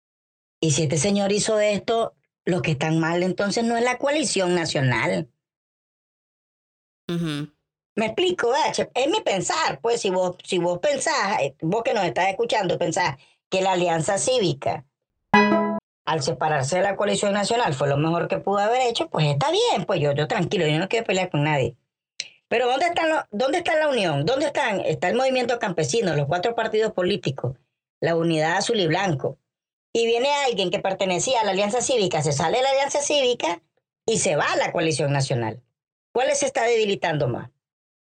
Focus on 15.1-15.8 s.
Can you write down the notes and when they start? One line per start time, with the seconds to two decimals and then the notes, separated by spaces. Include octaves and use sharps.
15.34 G#3 G#5 B5
15.52 E4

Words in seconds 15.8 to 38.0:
al separarse de la coalición nacional, fue lo mejor que pudo haber hecho, pues está bien, pues yo, yo tranquilo, yo no quiero pelear con nadie. Pero ¿dónde, están ¿dónde está la unión? ¿Dónde están? Está el movimiento campesino, los cuatro partidos políticos, la unidad azul y blanco. Y viene alguien que pertenecía a la alianza cívica, se sale de la alianza cívica y se va a la coalición nacional. ¿Cuál se está debilitando más?